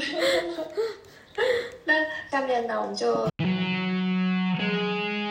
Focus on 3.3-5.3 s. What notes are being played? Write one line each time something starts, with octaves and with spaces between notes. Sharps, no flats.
E3
F#3
G#3